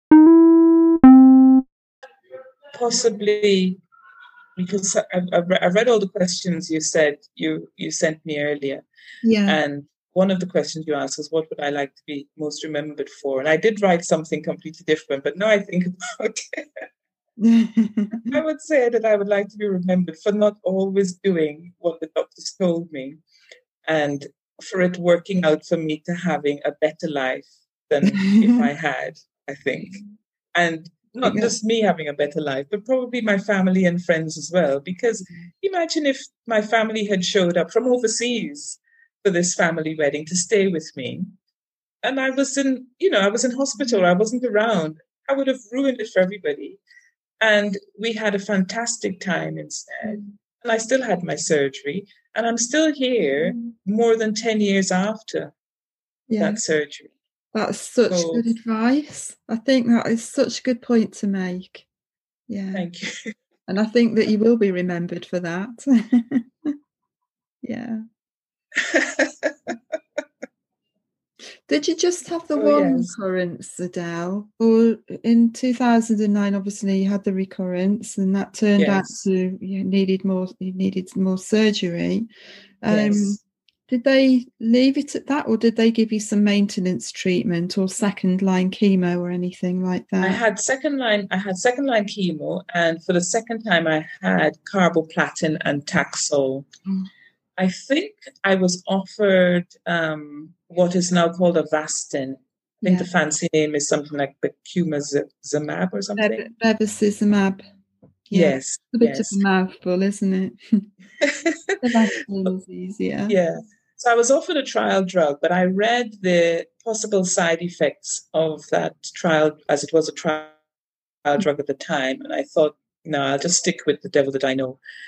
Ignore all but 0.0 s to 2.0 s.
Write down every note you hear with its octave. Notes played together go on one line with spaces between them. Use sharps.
D#4
E4
C4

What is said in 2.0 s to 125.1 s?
possibly because I've, I've read all the questions you said you you sent me earlier. Yeah. And one of the questions you asked was, "What would I like to be most remembered for?" And I did write something completely different, but now I think about it. I would say that I would like to be remembered for not always doing what the doctors told me, and for it working out for me to having a better life than if I had. I think, and not just me having a better life, but probably my family and friends as well. Because mm-hmm. imagine if my family had showed up from overseas for this family wedding to stay with me. And I was in, you know, I was in hospital, I wasn't around. I would have ruined it for everybody. And we had a fantastic time instead. Mm-hmm. And I still had my surgery. And I'm still here mm-hmm. more than 10 years after yeah. that surgery. That's such oh. good advice. I think that is such a good point to make. Yeah. Thank you. And I think that you will be remembered for that. yeah. Did you just have the oh, one yes. recurrence, Adele? Or in 2009, obviously you had the recurrence, and that turned yes. out to you needed more. You needed more surgery. Um, yes. Did they leave it at that, or did they give you some maintenance treatment or second line chemo or anything like that? I had second line. I had second line chemo, and for the second time, I had carboplatin and Taxol. Mm. I think I was offered um, what is now called Avastin. I think yeah. the fancy name is something like Bevacizumab or something. Bevacizumab. Yeah. Yes. a bit yes. of a mouthful, isn't it? the is easier. Yeah. So I was offered a trial drug, but I read the possible side effects of that trial as it was a trial drug at the time. And I thought, no, I'll just stick with the devil that I know.